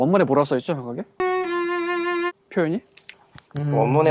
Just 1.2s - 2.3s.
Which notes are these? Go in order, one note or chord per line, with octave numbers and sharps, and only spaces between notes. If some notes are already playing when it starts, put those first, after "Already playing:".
Already playing: F#4
F4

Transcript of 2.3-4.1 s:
표현이? 음, 원문에